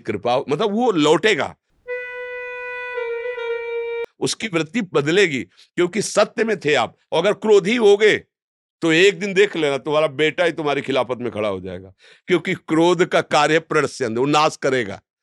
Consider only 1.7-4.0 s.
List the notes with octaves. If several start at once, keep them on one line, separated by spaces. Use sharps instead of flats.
B4
A#4
A#4
B4
A#4
A#4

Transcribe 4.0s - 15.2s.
उसकी वृत्ति बदलेगी, क्योंकि सत्य में थे आप। अगर क्रोधी हो गए तो एक दिन देख लेना, तुम्हारा बेटा ही तुम्हारी खिलाफत में खड़ा हो जाएगा, क्योंकि क्रोध का कार्य प्रणस्यंद वो नाश करेगा।